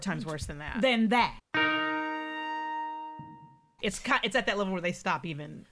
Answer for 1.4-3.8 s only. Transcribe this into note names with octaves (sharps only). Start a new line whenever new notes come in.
D#4 A#4 A#5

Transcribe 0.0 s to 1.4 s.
times worse than that. than that.